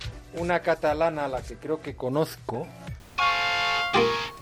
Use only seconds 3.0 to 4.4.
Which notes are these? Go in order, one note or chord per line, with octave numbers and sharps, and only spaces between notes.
A4 C5 F5 G#5 C#6
A#3 F4 G4 G#4 A#4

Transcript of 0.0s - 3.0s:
Una catalana a la que creo que conozco,